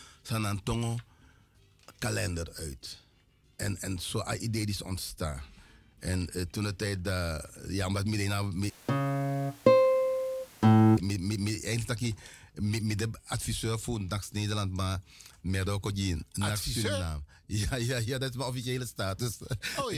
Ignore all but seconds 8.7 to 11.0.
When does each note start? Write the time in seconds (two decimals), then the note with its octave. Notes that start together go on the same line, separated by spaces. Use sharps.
8.89 C#3
9.66 C5
10.63 A2